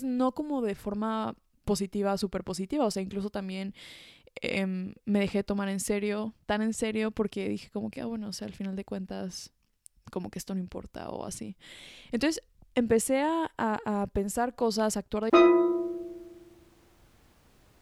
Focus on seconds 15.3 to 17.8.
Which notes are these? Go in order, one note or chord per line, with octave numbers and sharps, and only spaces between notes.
E4 F4 E5 D#6